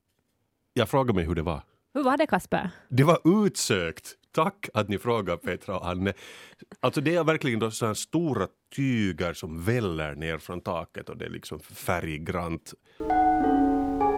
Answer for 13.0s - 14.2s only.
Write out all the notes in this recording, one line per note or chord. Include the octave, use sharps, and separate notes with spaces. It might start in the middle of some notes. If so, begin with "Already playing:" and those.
Already playing: D#4 A4
F#5
C#4 F#4 A4
G#4 G#5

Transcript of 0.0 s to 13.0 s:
Jag frågar mig hur det var. Hur var det Kasper? Det var utsökt. Tack att ni frågar Petra och Anne. Alltså det är verkligen då sådana stora tyger som väller ner från taket och det är liksom färggrant.